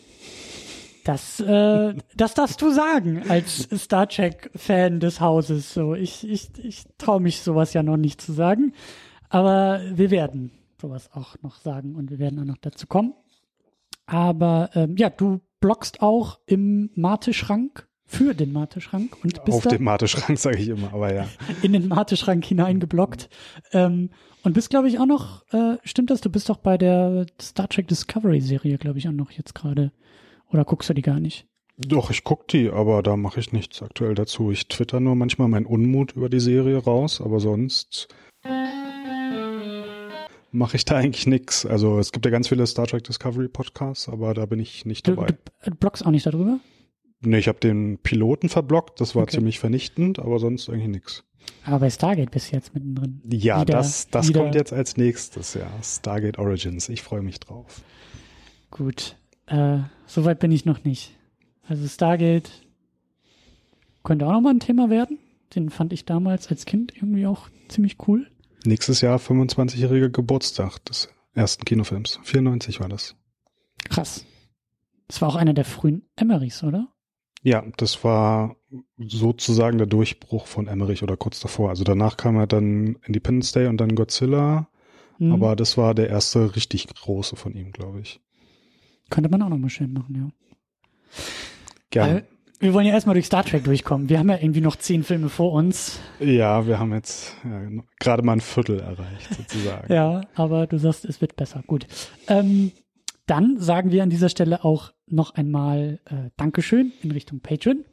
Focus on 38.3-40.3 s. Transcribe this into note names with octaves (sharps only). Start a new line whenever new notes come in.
C4
C#4
C#4
C4
A3
G#3
G#3
D#4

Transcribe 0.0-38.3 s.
Das, äh, das darfst du sagen als Star Trek-Fan des Hauses. So, ich, ich, ich traue mich sowas ja noch nicht zu sagen, aber wir werden sowas auch noch sagen und wir werden auch noch dazu kommen. Aber ähm, ja, du blockst auch im Mate-Schrank für den Mate-Schrank und bist Auf da dem Mateschrank sage ich immer, aber ja. in den Mate-Schrank hineingeblockt ähm, und bist, glaube ich, auch noch. Äh, stimmt das? Du bist doch bei der Star Trek Discovery-Serie, glaube ich, auch noch jetzt gerade. Oder guckst du die gar nicht? Doch, ich guck die, aber da mache ich nichts aktuell dazu. Ich twitter nur manchmal meinen Unmut über die Serie raus, aber sonst